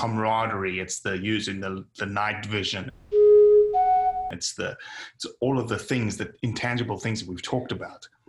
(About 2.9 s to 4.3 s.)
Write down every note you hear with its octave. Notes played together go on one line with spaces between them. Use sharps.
G#4
F#5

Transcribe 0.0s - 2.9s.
camaraderie. It's the using the, the night vision.